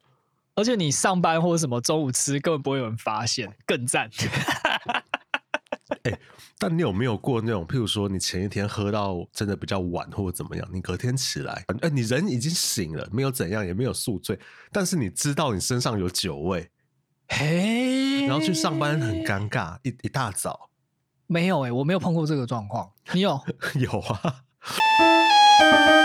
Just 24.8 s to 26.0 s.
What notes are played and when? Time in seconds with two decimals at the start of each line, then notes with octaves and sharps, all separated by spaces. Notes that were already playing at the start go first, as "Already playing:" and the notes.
Already playing: A5
24.99 E4
25.29 G#5
25.59 D#4 G5
25.72 D4
25.86 D#4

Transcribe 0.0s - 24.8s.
而且你上班或者什么中午吃，根本不会有人发现，更赞。欸，但你有没有过那种，譬如说你前一天喝到真的比较晚或者怎么样，你隔天起来，哎，你人已经醒了，没有怎样，也没有宿醉，但是你知道你身上有酒味，嘿，然后去上班很尴尬，一一大早。没有哎、欸，我没有碰过这个状况。你有？有啊，